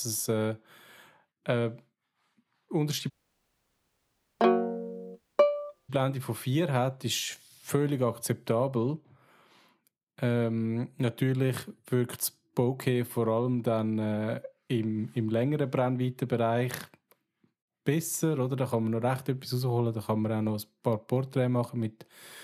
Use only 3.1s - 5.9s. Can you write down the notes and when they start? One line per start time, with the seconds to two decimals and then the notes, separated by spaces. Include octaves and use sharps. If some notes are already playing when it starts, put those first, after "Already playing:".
4.41 F#3 A#3
5.39 D5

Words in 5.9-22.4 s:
Blende von 4 hat, ist völlig akzeptabel. Ähm, natürlich wirkt das Bokeh vor allem dann äh, im, im längeren Brennweitenbereich besser, oder? Da kann man noch recht etwas rausholen, da kann man auch noch ein paar Porträts machen mit